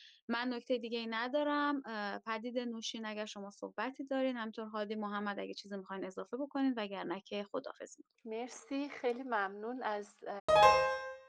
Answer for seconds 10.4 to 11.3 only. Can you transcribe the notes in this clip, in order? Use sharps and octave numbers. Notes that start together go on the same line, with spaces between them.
D#5
G#5
C5